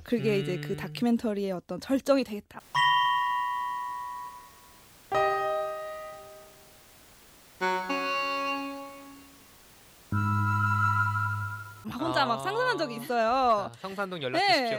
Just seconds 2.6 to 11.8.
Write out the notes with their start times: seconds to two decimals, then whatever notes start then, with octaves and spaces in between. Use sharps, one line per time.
2.75 B5 C#6 A#6 B6 F7 G7
5.12 G4 D#5
7.61 F#3
7.90 C#4
10.12 G#2 B5 E6 F6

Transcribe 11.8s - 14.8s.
막 혼자 막 아. 상상한 적이 있어요. 자, 성산동 연락 네.